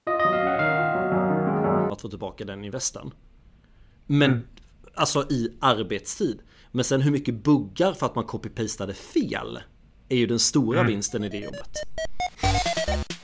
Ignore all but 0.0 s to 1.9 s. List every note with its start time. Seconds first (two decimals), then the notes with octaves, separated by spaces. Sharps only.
0.07 F4 D#5
0.20 D#5
0.25 F#3
0.33 F5
0.42 C#4 F#5
0.59 D#3 F5
0.77 F4
0.95 F#3
1.12 F#2
1.30 D#3
1.47 G#3
1.64 F#2